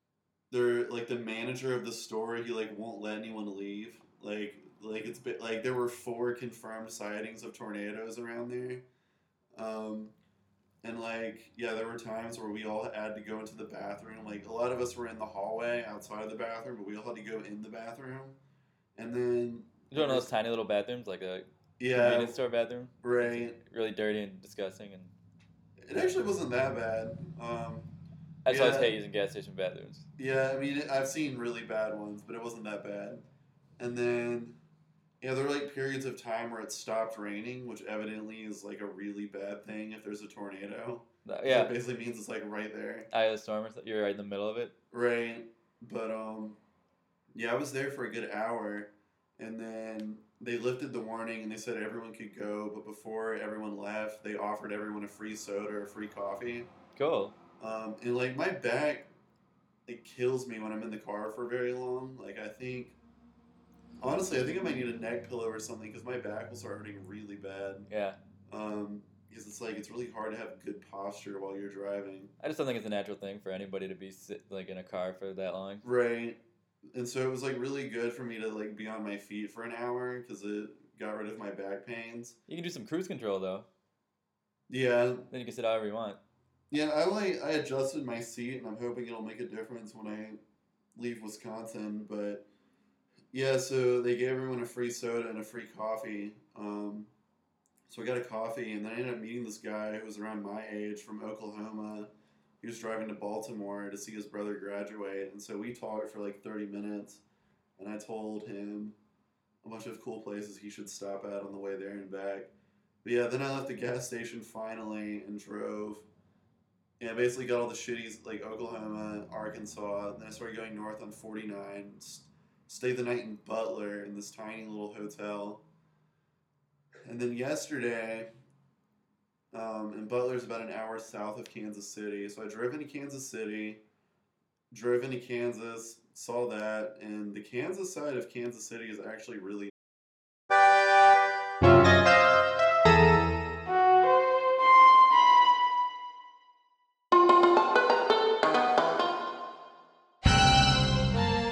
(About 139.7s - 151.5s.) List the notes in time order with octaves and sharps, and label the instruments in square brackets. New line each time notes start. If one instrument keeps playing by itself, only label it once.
[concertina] G4 B4 D5 G5
[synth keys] F#2 C3 C#4 F4 E5
D#5 G#5 A6 A#6
C5 D#5 F5 E6 G6
E5
E2 G#4 A4 A#5 E6 D#7
[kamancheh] F#4
C5
C6
B5
[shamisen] F4
F4
F4
A5
B4
A#5
A4
D#3
B3
E3
F4
[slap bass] F#1 C2 F#2 [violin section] G5 E6 F#6
[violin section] C5
A#3 A5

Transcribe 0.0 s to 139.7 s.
they're like the manager of the store he like won't let anyone leave. Like like it's been like there were four confirmed sightings of tornadoes around there. Um and like yeah there were times where we all had to go into the bathroom. Like a lot of us were in the hallway outside of the bathroom but we all had to go in the bathroom. And then You know those tiny little bathrooms, like a yeah convenience store bathroom, right really dirty and disgusting, and it actually wasn't that bad um I just always hate using gas station bathrooms. Yeah, I mean, I've seen really bad ones, but it wasn't that bad. And then, yeah, there were like periods of time where it stopped raining, which evidently is like a really bad thing if there's a tornado. Uh, It Yeah, basically means it's like right there. eye of the storm. or You're right in the middle of it. Right. But, um, yeah, I was there for a good hour. And then they lifted the warning and they said everyone could go, but before everyone left, they offered everyone a free soda or free coffee. Cool. Um, and like my back, it kills me when I'm in the car for very long. Like I think, honestly, I think I might need a neck pillow or something because my back will start hurting really bad. Yeah. Um, because it's like it's really hard to have good posture while you're driving. I just don't think it's a natural thing for anybody to be sit, like in a car for that long. Right. And so it was like really good for me to like be on my feet for an hour because it got rid of my back pains. You can do some cruise control though. Yeah, Then you can sit however you want. yeah. I like I adjusted my seat, and I'm hoping it'll make a difference when I leave Wisconsin. But yeah, so they gave everyone a free soda and a free coffee. Um, so I got a coffee, and then I ended up meeting this guy who was around my age from Oklahoma. He was driving to Baltimore to see his brother graduate, and so we talked for like thirty minutes. And I told him a bunch of cool places he should stop at on the way there and back. But yeah, then I left the gas station finally and drove. Yeah, basically got all the shitties like Oklahoma, Arkansas. Then I started going north on 49. s- Stayed the night in Butler in this tiny little hotel. And then yesterday, um, and Butler's about an hour south of Kansas City. So I drove into Kansas City, drove into Kansas, saw that, and the Kansas side of Kansas City is actually really